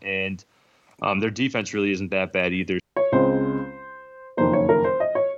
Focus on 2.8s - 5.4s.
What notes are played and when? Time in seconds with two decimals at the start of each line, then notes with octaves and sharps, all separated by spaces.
2.96 C#5
3.12 C#2 C#3 G#3 C4 C5
4.37 F#1 F2 D#3 A#3 C5
4.53 C#5
4.69 A#4
4.84 C5
5.00 D#5
5.15 C#5